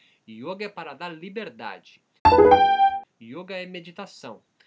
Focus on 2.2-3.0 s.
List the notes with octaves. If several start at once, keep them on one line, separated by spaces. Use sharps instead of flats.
A5
B4
G#4
B4
G5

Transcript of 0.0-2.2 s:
Yoga é para dar liberdade.